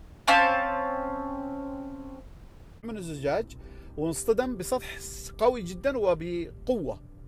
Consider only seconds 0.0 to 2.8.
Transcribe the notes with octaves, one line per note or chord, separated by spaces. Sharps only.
C4 C#4 F5 A5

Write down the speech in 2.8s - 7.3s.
من الزجاج وانصطدم بسطح قوي جدا وبقوة